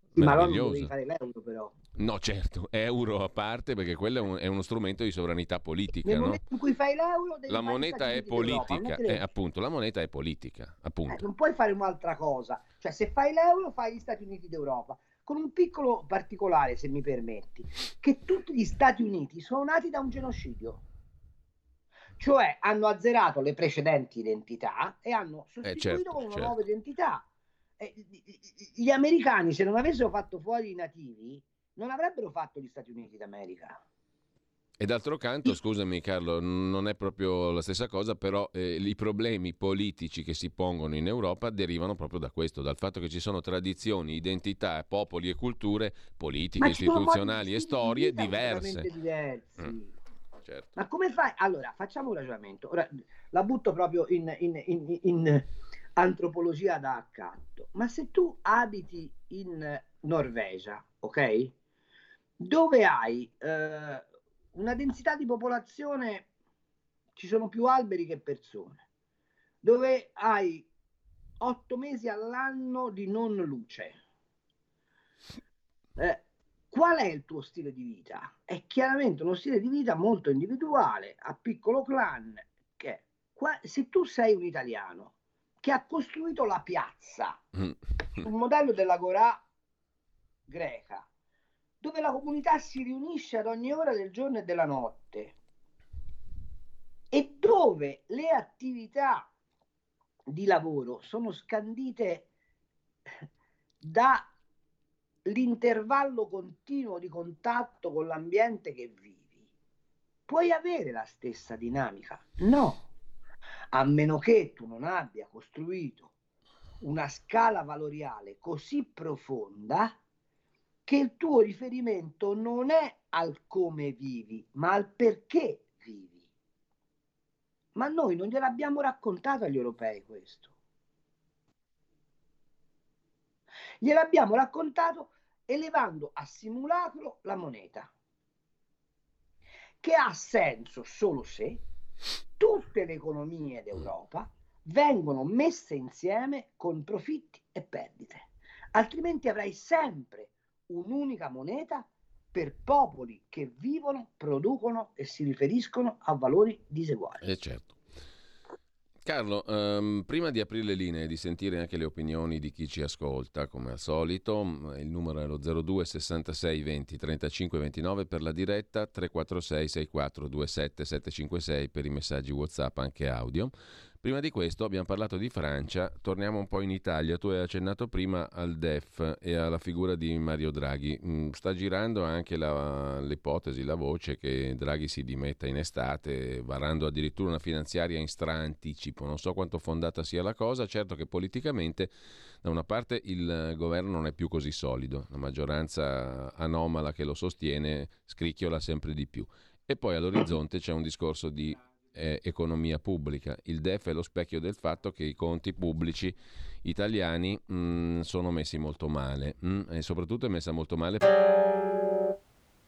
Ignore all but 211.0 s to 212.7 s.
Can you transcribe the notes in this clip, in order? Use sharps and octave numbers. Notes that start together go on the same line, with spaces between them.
F#3 G3 G#4